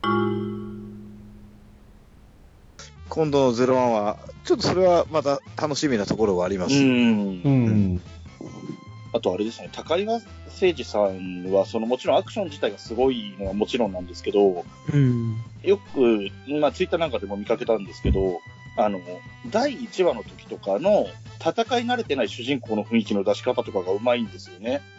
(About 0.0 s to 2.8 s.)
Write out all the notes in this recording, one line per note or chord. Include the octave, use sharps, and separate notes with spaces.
A2 G#3 E4 F4 G4